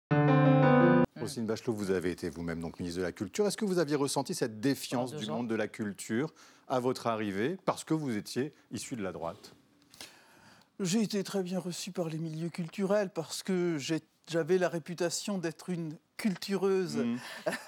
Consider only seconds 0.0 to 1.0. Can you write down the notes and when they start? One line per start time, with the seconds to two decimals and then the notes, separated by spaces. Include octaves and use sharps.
0.11 D3
0.28 C4
0.45 C4
0.63 B3
0.80 F3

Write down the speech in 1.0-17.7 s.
Mmh. Rosine Bachelot, vous avez été vous-même donc ministre de la Culture. Est-ce que vous aviez ressenti cette défiance du monde de la culture à votre arrivée parce que vous étiez issu de la droite? J'ai été très bien reçu par les milieux culturels parce que j'avais la réputation d'être une cultureuse. Mm.